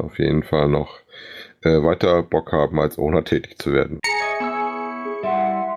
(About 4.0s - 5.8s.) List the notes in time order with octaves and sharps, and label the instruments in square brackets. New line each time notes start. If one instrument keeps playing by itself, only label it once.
[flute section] G#4 [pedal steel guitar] A#5 [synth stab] C#7
[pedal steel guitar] C#5 D#5 [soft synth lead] E5
[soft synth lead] B3 [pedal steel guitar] E4 C#5 E6
[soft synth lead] G#4
[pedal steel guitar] G3 E4 [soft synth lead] E5 [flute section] F#5 C6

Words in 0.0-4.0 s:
auf jeden Fall noch äh, weiter Bock haben, als Owner tätig zu werden